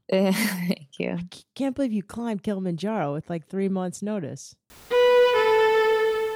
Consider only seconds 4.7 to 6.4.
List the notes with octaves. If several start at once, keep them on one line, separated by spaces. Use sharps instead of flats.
B4
A4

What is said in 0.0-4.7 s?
Thank you. I can't believe you climbed Kilimanjaro with like three months' notice.